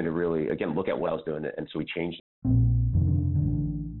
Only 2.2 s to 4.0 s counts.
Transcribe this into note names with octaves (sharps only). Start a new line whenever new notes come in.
A#1 A#2 C4
G1 F2 C3 D#3
D3
D3
A1 A2